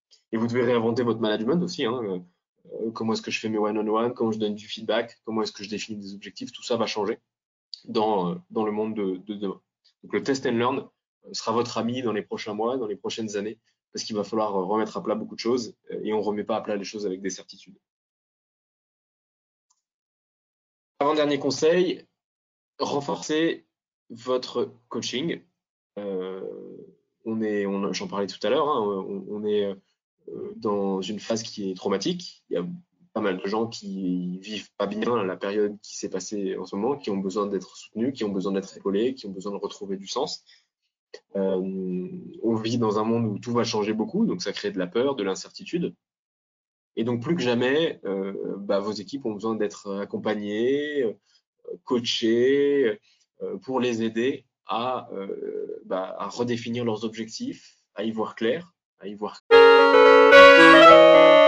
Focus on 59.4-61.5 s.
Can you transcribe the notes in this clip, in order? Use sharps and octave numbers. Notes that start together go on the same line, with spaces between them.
C#4 G#4 A#4
C#4
A4 B4
C#4
C#4 B4 C#5
E3
D#5
E5
E3 C#5 D#5
D4